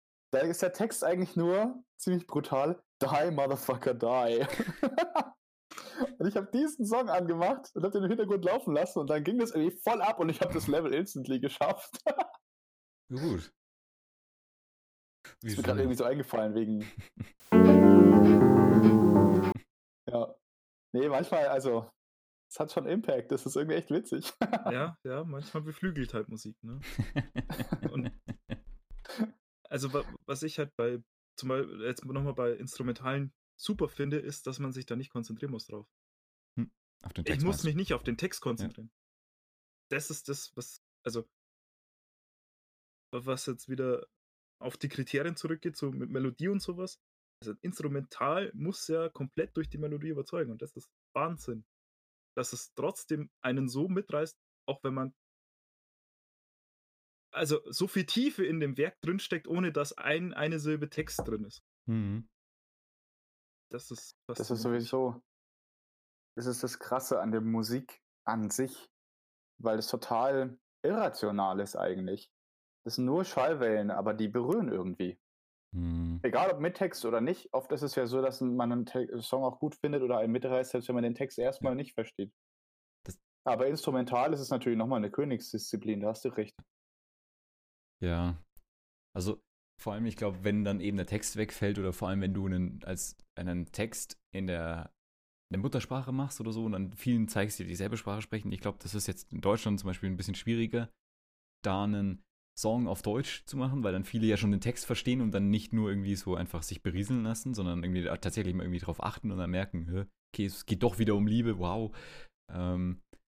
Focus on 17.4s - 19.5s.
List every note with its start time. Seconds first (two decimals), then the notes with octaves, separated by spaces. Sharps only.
17.52 F#2 A3
17.68 D4
17.82 G2 F4
17.97 F3
18.11 F2 G#2
18.27 F2
18.41 G#2 C3
18.56 F2
18.71 A2 G#3
18.86 G#3
19.01 G#2 F3
19.15 G2
19.32 F#3